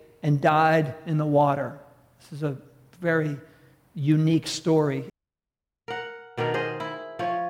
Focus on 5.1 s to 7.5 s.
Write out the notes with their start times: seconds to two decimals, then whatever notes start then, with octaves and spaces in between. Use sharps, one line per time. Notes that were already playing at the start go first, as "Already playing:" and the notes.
5.88 A#4 F#5
6.37 B2 D#3 D4 A#4
6.54 G#4 C5 D#5
6.80 E4
7.19 F3 C#5